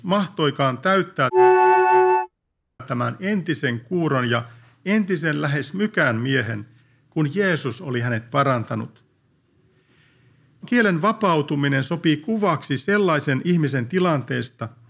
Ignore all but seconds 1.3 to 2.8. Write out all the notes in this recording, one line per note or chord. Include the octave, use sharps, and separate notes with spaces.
F#4 A5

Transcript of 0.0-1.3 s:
mahtoikaan täyttää